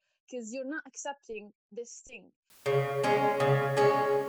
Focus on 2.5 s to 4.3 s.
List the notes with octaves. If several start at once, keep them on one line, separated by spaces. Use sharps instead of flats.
C#3
G#3 C#4
C#3
G#3 C#4